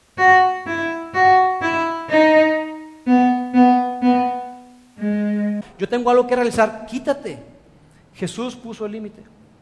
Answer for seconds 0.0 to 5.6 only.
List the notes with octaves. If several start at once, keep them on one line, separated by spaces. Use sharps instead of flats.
F#4
E4
F#4
E4
D#4
B3
B3
B3
G#3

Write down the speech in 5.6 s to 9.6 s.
yo tengo algo que realizar, quítate. Jesús puso el límite.